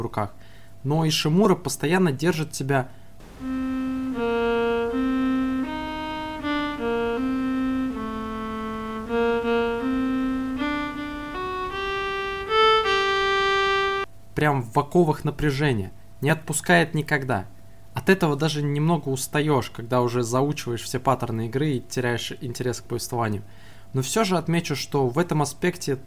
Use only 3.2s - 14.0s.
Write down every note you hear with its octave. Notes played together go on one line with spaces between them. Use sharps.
C4
A#3
C4
D#4
D4
A#3
C4
A3
A#3
A#3
C4
D4
D4
F#4
G4
A4
G4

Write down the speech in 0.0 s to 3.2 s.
в руках. Но Ишимура постоянно держит тебя